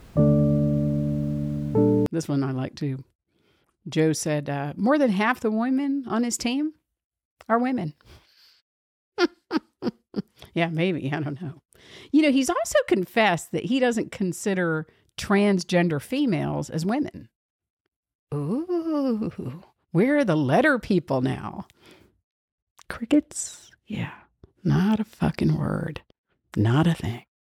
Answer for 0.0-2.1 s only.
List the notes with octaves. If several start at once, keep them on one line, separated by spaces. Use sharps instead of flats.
D#2 D3 A3 D4 D5
A#2 G3 D4 A4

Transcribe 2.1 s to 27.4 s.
This one I like too. Joe said uh, more than half the women on his team are women. yeah, maybe. I don't know. You know, he's also confessed that he doesn't consider transgender females as women. Ooh, we're the letter people now. Crickets? Yeah, not a fucking word. Not a thing.